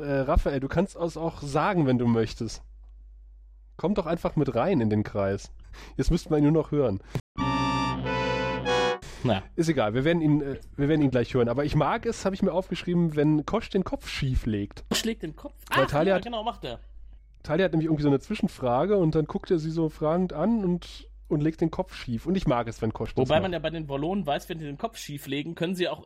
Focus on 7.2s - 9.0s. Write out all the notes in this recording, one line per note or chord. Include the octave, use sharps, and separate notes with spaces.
B1 C3 C#4 A5 A#5 D6
A4 B4 C5
G3 F#4 B4 G#5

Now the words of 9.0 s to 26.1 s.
Na. Ist egal, wir werden ihn, äh, wir werden ihn gleich hören. Aber ich mag es, habe ich mir aufgeschrieben, wenn Kosch den Kopf schief legt. Schlägt den Kopf? Ach, ja, genau, macht er. Talia hat nämlich irgendwie so eine Zwischenfrage und dann guckt er sie so fragend an und und legt den Kopf schief. Und ich mag es, wenn Kosch Wobei macht. man ja bei den Wallonen weiß, wenn die den Kopf schief legen, können sie auch